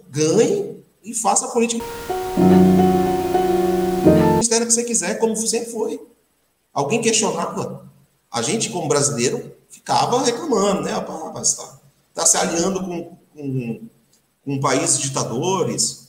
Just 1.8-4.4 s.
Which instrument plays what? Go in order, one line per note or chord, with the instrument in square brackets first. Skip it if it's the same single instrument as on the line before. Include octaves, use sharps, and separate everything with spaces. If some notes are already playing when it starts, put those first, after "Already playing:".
Already playing: [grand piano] A#4
F#4
[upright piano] F#2 D#3 F#3 [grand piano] F4
[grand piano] F#4
F4
F#4
F4
F#4
F4
F#4
F4
[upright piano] F2 D#3 A3 D#4 [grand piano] F4
[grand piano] A4